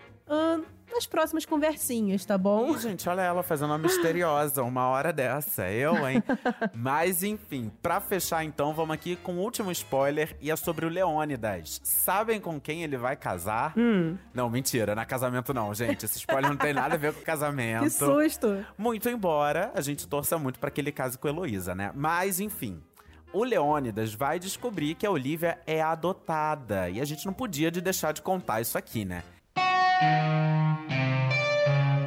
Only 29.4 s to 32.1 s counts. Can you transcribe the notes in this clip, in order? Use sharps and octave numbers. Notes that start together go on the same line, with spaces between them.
F#4
D#3
C3
D5
C#3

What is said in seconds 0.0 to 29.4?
Hum, nas próximas conversinhas, tá bom? Ih, gente, olha ela fazendo uma misteriosa, uma hora dessa. Eu, hein? Mas, enfim, pra fechar então, vamos aqui com o último spoiler e é sobre o Leônidas. Sabem com quem ele vai casar? Hum. Não, mentira, não é casamento não, gente. Esse spoiler não tem nada a ver com casamento. Que susto! Muito embora a gente torça muito pra que ele case com a Heloísa, né? Mas, enfim. O Leônidas vai descobrir que a Olivia é adotada. E a gente não podia de deixar de contar isso aqui, né?